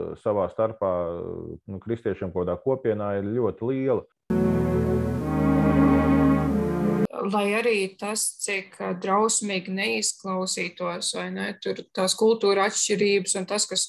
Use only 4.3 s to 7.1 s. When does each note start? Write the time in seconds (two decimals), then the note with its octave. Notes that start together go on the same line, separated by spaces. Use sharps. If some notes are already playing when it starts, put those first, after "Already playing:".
Already playing: E2 B2 F#3 A3
5.24 D#2 D#3 G#3 C#4
6.55 D3 F3 G#3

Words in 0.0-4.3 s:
savā starpā nu, kristiešiem kaut kādā kopienā ir ļoti liela.